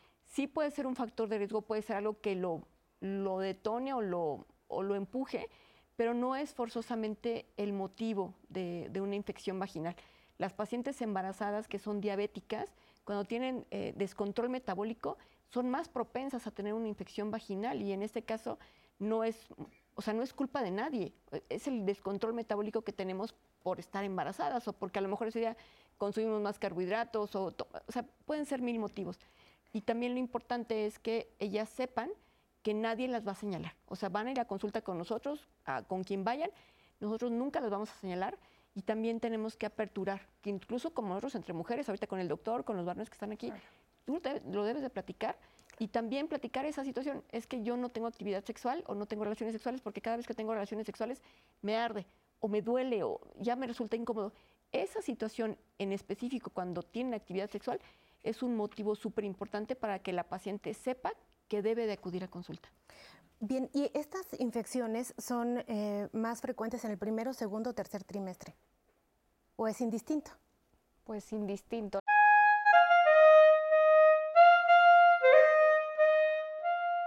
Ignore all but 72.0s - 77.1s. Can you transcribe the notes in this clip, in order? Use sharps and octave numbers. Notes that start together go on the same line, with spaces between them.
G#5
G#5
F5
F5
D#5
D#5
F5
F5
C5
D#5
D#5
F5